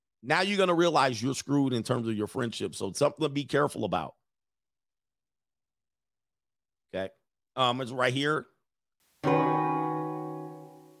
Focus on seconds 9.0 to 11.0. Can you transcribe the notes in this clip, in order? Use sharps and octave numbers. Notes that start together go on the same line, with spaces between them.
D#3 C#4 F#4 B4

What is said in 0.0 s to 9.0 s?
Now you're going to realize you're screwed in terms of your friendship. So something to be careful about. Okay. Um, it's right here.